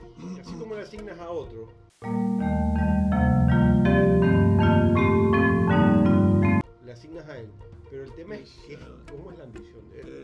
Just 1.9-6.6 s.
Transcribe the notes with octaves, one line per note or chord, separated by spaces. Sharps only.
A#2 G3 A#3
D#2 D#3 A3
F2 D#3 G3
D2 C3 F3 A#3
D#3 G3 A#3 F4
F3 C4 G4 D5
G2 D#3 A3 C4
F2 D#3 A#3 F4
A2 A3 C4 G4
A2 F3 C4
F2 D3 G3 A#3 D#4
G2 D3 G3 C4 F4
F3 A3 C4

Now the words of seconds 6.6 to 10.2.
le asignas a él. Pero el tema es cómo es la ambición de él.